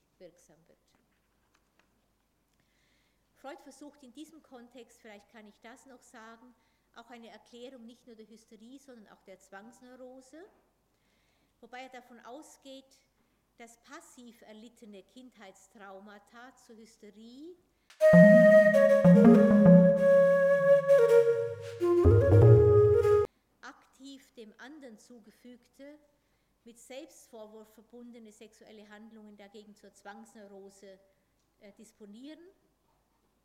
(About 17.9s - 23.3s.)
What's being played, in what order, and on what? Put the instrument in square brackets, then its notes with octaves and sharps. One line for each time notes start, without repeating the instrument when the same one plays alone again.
[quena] D#5
[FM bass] F3
G#3
A#3
G#3
[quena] C#5
C#5
[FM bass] F3 [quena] C#5
[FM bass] G#3 [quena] A#4
[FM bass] A#3 [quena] G#4
[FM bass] G#3 [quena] C#5
[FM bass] G#3
F3
[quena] C#5
[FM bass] D#3
[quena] C#5
A#4
A#4
[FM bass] C#3
A#2
G#2
[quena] F4
F4
[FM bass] F2 [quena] G#4
[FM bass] G#2 [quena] A#4
[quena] C#5
[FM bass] G#2 [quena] A#4
[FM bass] A#2 [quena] G#4
[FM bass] F2
G#2
[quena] A#4
G#4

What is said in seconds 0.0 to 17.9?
wirksam wird. Freud versucht in diesem Kontext, vielleicht kann ich das noch sagen, auch eine Erklärung nicht nur der Hysterie, sondern auch der Zwangsneurose, wobei er davon ausgeht, dass passiv erlittene Kindheitstraumata zur Hysterie